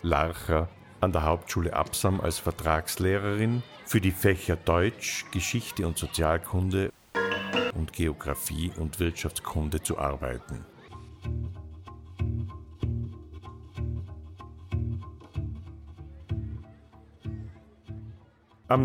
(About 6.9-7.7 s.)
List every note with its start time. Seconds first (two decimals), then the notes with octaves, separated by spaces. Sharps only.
7.15 G2 A#4 C6 G#6
7.32 G1 E7 F#7
7.53 B1 B3 A#4 E6 E7 F7